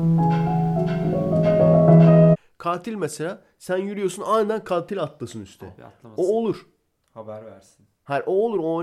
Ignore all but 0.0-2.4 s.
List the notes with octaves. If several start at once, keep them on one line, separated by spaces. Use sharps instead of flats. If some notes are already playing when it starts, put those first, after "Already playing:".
Already playing: E3
C#3 G#5
E3 F#5
F#3 E5
G#1
C#5
E2 D#5
D#5
E2 C#5
E5
E3 E5
D#5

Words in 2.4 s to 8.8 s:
Katil mesela sen yürüyorsun aniden katil atlasın. Abi atlamasın. O olur. Haber versin. Hayır o olur o